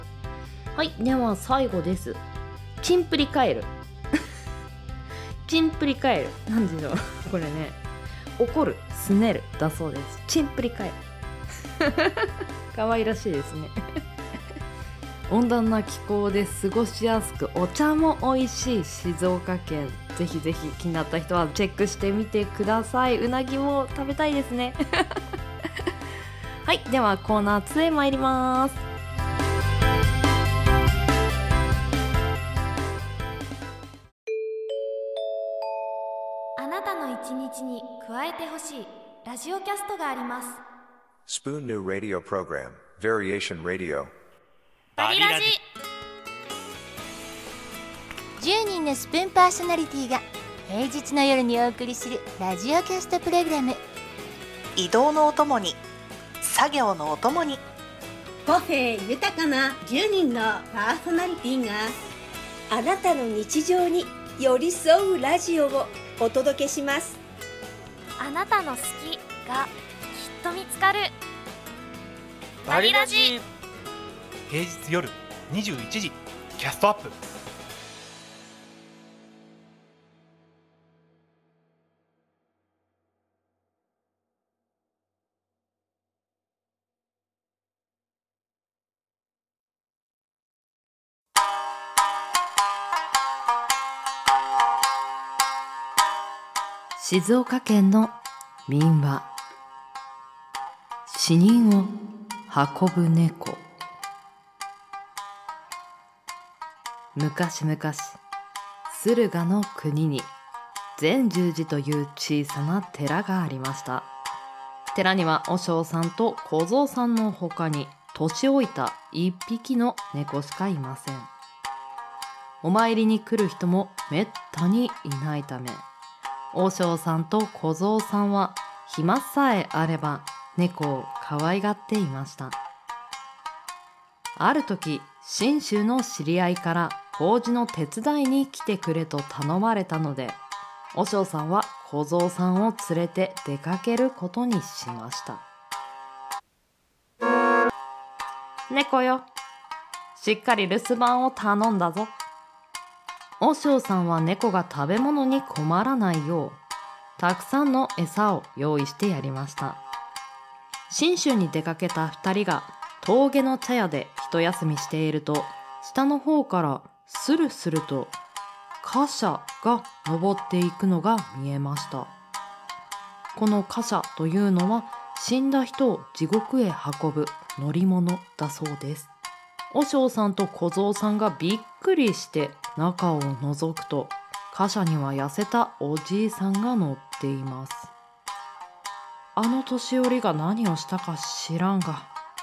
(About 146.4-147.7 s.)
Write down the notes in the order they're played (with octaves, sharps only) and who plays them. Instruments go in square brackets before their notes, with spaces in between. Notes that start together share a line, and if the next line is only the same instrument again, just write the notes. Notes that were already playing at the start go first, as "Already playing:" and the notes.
[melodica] A#3 F4 C#5 [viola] B3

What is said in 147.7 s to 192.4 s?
猫よ、しっかり留守番を頼んだぞ。和尚さんは猫が食べ物に困らないよう、たくさんの餌を用意してやりました。信州に出かけた二人が峠の茶屋で一休みしていると、下の方からスルスルと貨車が登っていくのが見えました。この貨車というのは死んだ人を地獄へ運ぶ乗り物だそうです。和尚さんと小僧さんがびっくりして中を覗くと貨車には痩せたおじいさんが乗っています。あの年寄りが何をしたか知らんが、